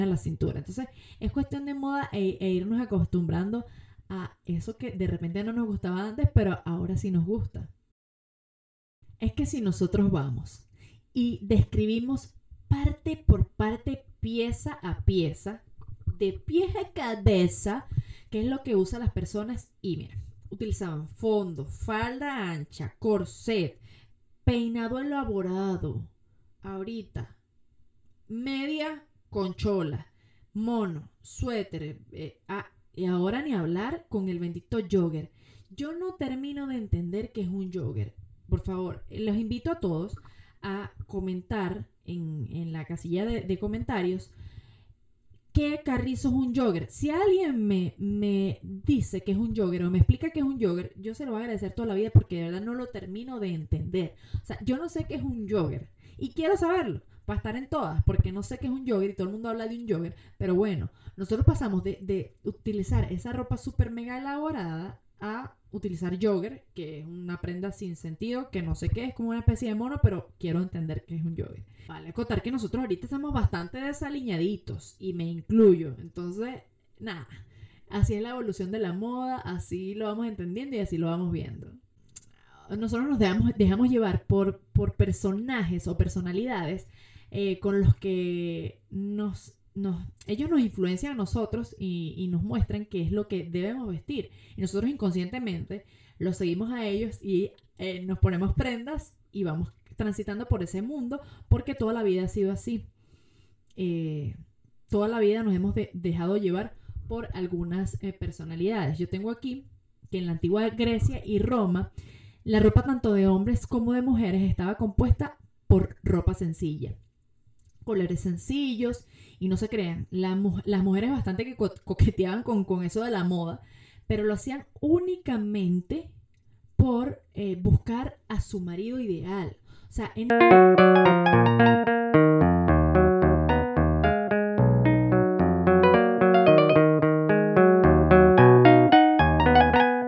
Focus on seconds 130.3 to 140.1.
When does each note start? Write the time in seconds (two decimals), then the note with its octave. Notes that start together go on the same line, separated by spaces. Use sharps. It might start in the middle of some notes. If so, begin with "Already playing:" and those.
Already playing: A#3
130.41 F4
130.51 F#3 F#4
130.78 F#3 D5
130.96 G#5
131.05 F3 A#5
131.26 G#5
131.33 A#2
131.46 A#5
131.60 A#3
131.66 A#5
131.87 A#3
132.14 D#3
132.41 F2
132.68 D#2
132.95 F#3
133.22 D#2
133.49 B3 A#5
133.77 D#2
134.04 G#3 F5
134.31 G#3
134.58 B1
134.85 D#4
135.12 F#3
135.39 F2
135.67 F#3
135.83 B4
135.94 A#3 D5
136.21 F#3
136.34 F5
136.46 D#3 D#5
136.58 D5
136.69 D#5
136.76 D#3
137.02 D#3
137.29 G#3
137.57 F#3
137.84 D#2
138.11 F#3
138.38 B2 G#5
138.65 D#4 F5
138.92 D#4 F#5
139.19 D#2 G#5
139.40 A#5
139.46 B3
139.55 F#5
139.60 G#5
139.74 B3 A#5
139.80 G#5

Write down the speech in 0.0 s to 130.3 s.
a la cintura. Entonces, es cuestión de moda e, e irnos acostumbrando a eso que de repente no nos gustaba antes, pero ahora sí nos gusta. Es que si nosotros vamos y describimos parte por parte, pieza a pieza, de pies a cabeza, que es lo que usan las personas. Y mira, utilizaban fondo, falda ancha, corset, peinado elaborado. Ahorita, media conchola, mono, suéter, eh, Y ahora ni hablar con el bendito jogger. Yo no termino de entender qué es un jogger. Por favor, los invito a todos a comentar en, la casilla de comentarios qué carrizo es un jogger. Si alguien me, me dice que es un jogger o me explica que es un jogger, yo se lo voy a agradecer toda la vida porque de verdad no lo termino de entender. O sea, yo no sé qué es un jogger y quiero saberlo para estar en todas, porque no sé qué es un jogger y todo el mundo habla de un jogger, pero bueno, nosotros pasamos de, de utilizar esa ropa súper mega elaborada a utilizar jogger, que es una prenda sin sentido, que no sé qué, es como una especie de mono, pero quiero entender qué es un jogger. Vale, acotar que nosotros ahorita estamos bastante desaliñaditos y me incluyo, entonces, nada, así es la evolución de la moda, así lo vamos entendiendo y así lo vamos viendo. Nosotros nos dejamos, dejamos llevar por, por personajes o personalidades eh, con los que nos nos, ellos nos influencian a nosotros y, nos muestran qué es lo que debemos vestir. Y nosotros inconscientemente los seguimos a ellos y eh, nos ponemos prendas y vamos transitando por ese mundo porque toda la vida ha sido así. Eh, toda la vida nos hemos de, dejado llevar por algunas eh, personalidades. Yo tengo aquí que en la antigua Grecia y Roma, la ropa tanto de hombres como de mujeres estaba compuesta por ropa sencilla colores sencillos y no se crean, la, las mujeres bastante que co coqueteaban con, con, eso de la moda, pero lo hacían únicamente por eh, buscar a su marido ideal. O sea, en